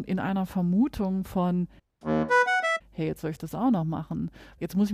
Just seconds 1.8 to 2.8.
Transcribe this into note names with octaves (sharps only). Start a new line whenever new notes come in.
D#2
B4
F#5
E5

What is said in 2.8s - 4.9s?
hey, jetzt soll ich das auch noch machen. Jetzt muss ich